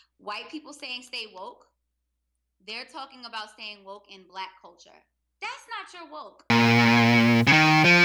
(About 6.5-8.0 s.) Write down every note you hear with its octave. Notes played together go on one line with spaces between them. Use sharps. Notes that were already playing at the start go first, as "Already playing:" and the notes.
Already playing: A#2
C#3
D#3
F3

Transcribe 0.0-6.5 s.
white people saying stay woke, they're talking about staying woke in black culture. That's not your woke.